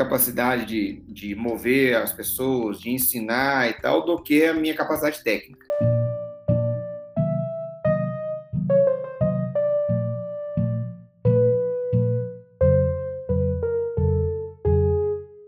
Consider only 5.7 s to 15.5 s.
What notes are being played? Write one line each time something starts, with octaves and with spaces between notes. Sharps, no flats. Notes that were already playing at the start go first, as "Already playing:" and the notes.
Already playing: D5
A#2 F3 A#3 D4
A#2 F3 A#3 D4 D5
C3 D#3 F#3 A#3 E5
C3 D#3 F#3 A#3 D#5
C3 D#3 F#3 A#3
C#5
C5
C5
C3 D#3 F#3 A#3 D#5
D5
A#2 F3 A3
A#2 F3 A3
A#2 F3 A3 B4
A#2 F3 A3
F2 C#3 F#3 C5
F2 C#3 F#3 B4
A#4
F2 C#3 F#3 A4
F2 C#3 F#3 G#4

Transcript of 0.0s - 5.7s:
capacidade de, de mover as pessoas, de ensinar e tal, do que a minha capacidade técnica.